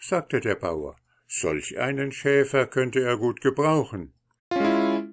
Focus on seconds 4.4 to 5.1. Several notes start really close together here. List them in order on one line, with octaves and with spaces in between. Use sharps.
F4 C#4 G#3 E4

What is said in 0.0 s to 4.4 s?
sagte der Bauer, solch einen Schäfer könnte er gut gebrauchen,